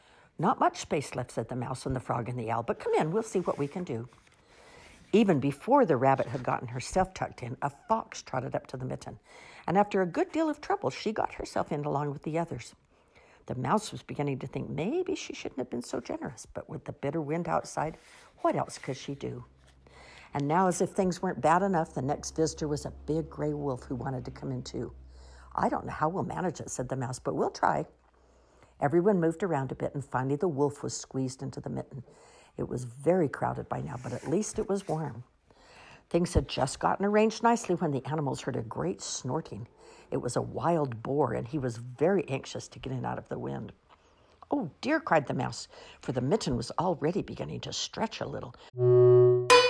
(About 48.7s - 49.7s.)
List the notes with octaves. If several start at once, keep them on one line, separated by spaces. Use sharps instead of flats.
B2
B4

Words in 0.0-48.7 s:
Not much space left, said the mouse and the frog and the owl, but come in, we'll see what we can do. Even before the rabbit had gotten herself tucked in, a fox trotted up to the mitten, and after a good deal of trouble, she got herself in along with the others. The mouse was beginning to think maybe she shouldn't have been so generous, but with the bitter wind outside, what else could she do? And now, as if things weren't bad enough, the next visitor was a big gray wolf who wanted to come in too. I don't know how we'll manage it, said the mouse, but we'll try. Everyone moved around a bit, and finally the wolf was squeezed into the mitten. It was very crowded by now, but at least it was warm. Things had just gotten arranged nicely when the animals heard a great snorting. It was a wild boar, and he was very anxious to get in out of the wind. Oh dear, cried the mouse, for the mitten was already beginning to stretch a little.